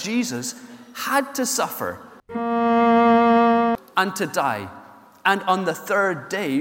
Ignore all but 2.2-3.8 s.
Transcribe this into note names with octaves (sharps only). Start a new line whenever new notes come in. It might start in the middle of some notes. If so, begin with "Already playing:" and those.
A#3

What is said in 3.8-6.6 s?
and to die, and on the third day